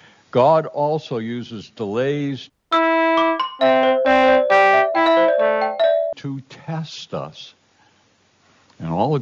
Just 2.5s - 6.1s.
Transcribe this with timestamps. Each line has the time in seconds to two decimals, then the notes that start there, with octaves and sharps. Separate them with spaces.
2.72 E4 E6
3.17 D6
3.40 C6
3.61 C4 E5
3.83 C5
4.06 C4 D5
4.23 C5
4.28 D5
4.50 G4 D5
4.73 E5
4.95 E4 G5
5.06 E5
5.17 C5
5.28 D5
5.39 A3 D5
5.62 G5
5.80 E5
5.84 D5